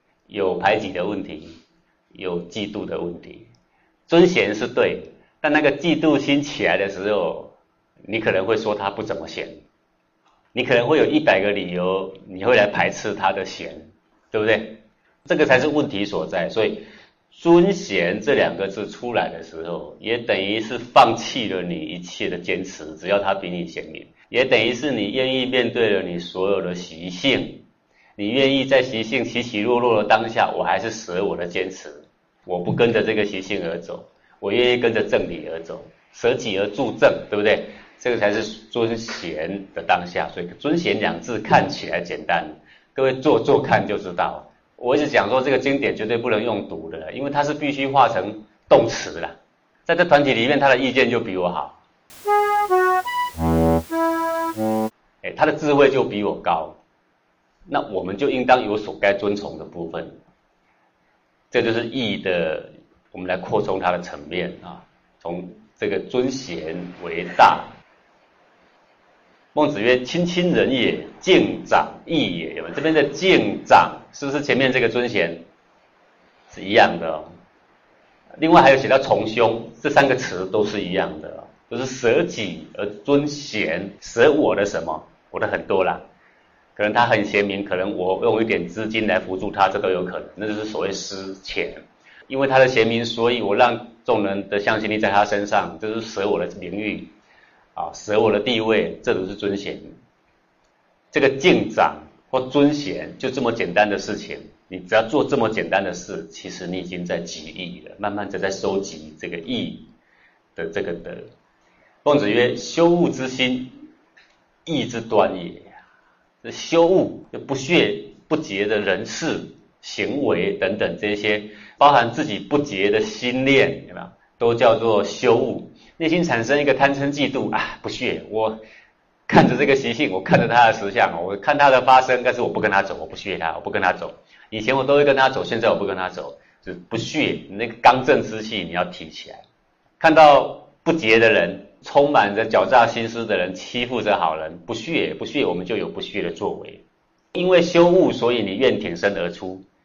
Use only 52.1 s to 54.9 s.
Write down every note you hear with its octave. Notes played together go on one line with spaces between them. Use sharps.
G#4
F#4
B5
E2
E4
A2